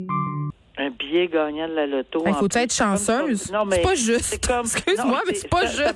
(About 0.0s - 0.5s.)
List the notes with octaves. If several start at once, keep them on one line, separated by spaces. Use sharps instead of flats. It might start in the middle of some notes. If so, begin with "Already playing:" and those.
Already playing: F#3
D3 C6 D6
D3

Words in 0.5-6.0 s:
un billet gagnant de la loto. Il faut être chanceuse? Non, mais c'est pas juste. Excuse-moi, mais c'est pas juste.